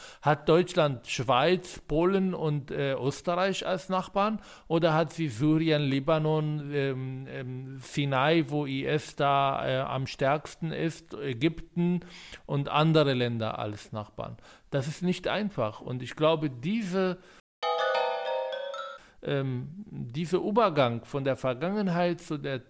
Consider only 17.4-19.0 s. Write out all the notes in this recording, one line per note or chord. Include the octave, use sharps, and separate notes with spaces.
B4 E5 G5 G#5 D#6
C5 D#5 D6 D#6 F#6 A6
B4 D5 E5 G5 A5 A#5
C5 D#5 A#5
C#5
E6 F6